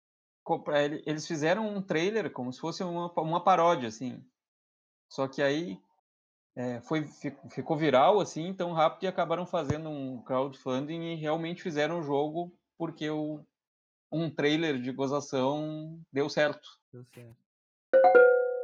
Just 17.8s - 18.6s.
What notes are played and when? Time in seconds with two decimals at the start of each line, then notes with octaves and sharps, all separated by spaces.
17.93 C5
18.04 F#5
18.15 B4